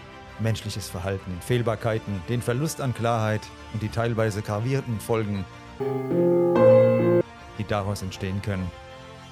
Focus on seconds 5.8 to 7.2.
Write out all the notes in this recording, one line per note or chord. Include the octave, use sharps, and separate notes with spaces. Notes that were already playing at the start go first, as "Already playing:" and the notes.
Already playing: C3 G#4
F3
A#2 C5
F3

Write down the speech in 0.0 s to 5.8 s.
Menschliches Verhalten, Fehlbarkeiten, den Verlust an Klarheit und die teilweise gravierenden Folgen,